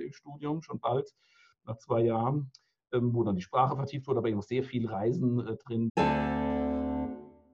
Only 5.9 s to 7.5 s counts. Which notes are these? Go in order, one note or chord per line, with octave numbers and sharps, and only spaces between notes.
D2 D3 C4 A4 G#5